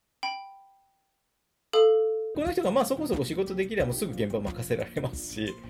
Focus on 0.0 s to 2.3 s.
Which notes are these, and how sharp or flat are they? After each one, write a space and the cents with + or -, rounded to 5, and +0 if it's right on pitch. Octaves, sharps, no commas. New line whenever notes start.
G5 +0 B5 +0
A4 +0 F5 -10 D#6 -30